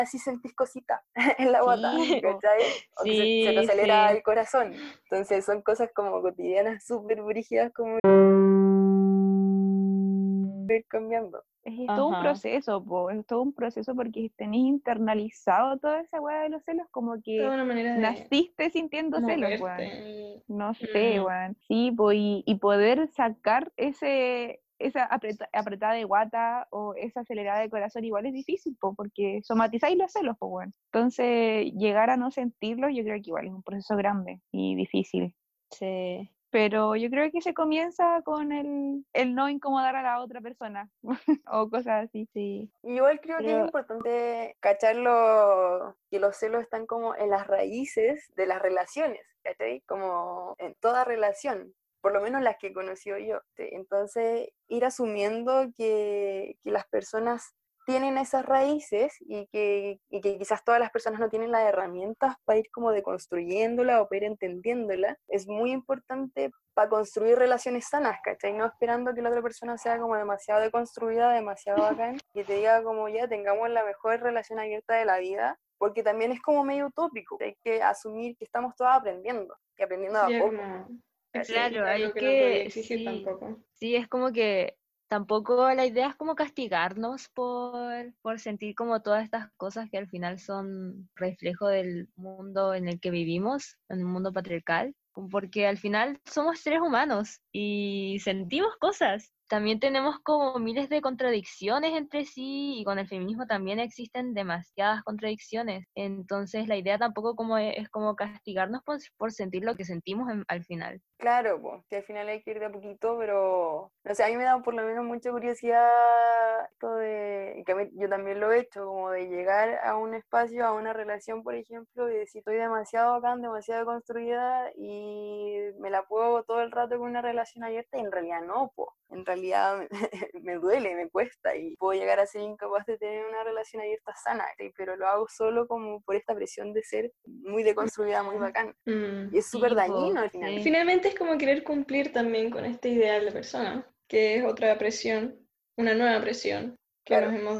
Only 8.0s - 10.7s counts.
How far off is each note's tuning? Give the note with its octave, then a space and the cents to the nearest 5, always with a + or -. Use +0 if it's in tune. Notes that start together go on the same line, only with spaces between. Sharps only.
G3 -20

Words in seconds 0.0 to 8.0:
así sentís cositas en la guata, Sí. ¿cachai? O que se, se te Sí, acelera sí. el corazón. Entonces son cosas como cotidianas súper brígidas como